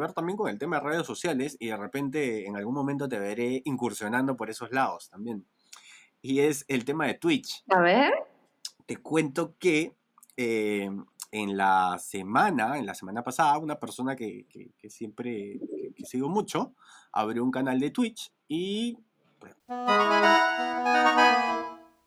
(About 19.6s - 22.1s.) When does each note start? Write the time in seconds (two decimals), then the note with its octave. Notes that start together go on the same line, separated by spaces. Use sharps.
19.70 B3
19.87 G#3 B5 D#6
19.99 A#5 C#6
20.05 E4
20.10 G#5 B5
20.22 E4 F#5 A#5
20.40 E4
20.58 B3
20.76 B3
20.85 G#5
20.94 D#4 F#5 A#5
21.05 A#5 C#6
21.12 B3
21.17 G#5 B5
21.30 A#3
21.47 E4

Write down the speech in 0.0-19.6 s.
ver también con el tema de redes sociales y de repente en algún momento te veré incursionando por esos lados también. Y es el tema de Twitch. A ver. Te cuento que eh, en la semana, en la semana pasada, una persona que, siempre, que, sigo mucho, abrió un canal de Twitch y pues,